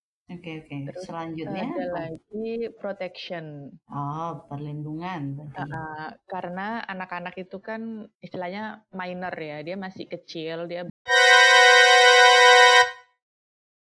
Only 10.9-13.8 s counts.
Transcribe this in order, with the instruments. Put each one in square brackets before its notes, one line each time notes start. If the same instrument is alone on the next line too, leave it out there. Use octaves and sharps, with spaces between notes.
[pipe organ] B4 C5 F#5 B5 G6 A#6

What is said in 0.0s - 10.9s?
Oke oke. Terus Selanjutnya ada lagi protection. Oh, perlindungan Uh, karena anak-anak itu kan istilahnya minor ya, dia masih kecil, dia hmm.